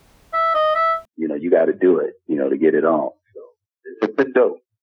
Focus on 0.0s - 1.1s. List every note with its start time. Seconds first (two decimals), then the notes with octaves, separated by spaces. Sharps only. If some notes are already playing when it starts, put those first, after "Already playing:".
0.34 E5
0.55 D#5
0.75 E5